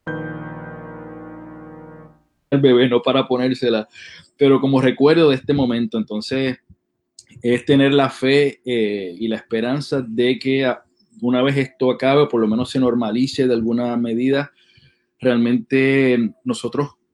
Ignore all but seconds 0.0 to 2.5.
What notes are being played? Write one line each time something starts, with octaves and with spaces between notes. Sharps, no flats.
A#1 D#3 B4 G6